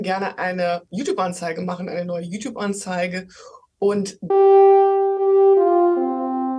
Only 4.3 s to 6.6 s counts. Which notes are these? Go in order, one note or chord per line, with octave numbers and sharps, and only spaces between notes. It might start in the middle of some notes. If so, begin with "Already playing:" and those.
Already playing: G4
G4
F4
C4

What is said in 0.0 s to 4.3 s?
gerne eine YouTube-Anzeige machen, eine neue YouTube-Anzeige. Und